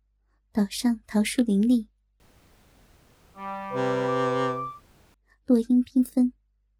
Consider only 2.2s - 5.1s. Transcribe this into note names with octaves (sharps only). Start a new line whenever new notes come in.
G3
C3 B4
D6